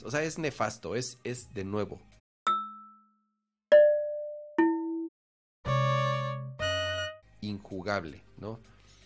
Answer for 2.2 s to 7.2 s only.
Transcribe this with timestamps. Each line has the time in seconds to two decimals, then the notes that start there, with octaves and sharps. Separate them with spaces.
2.47 E6
3.72 D5
4.58 E4
5.66 C3 G#3 C#5 D5
6.60 F#2 D#5 F#6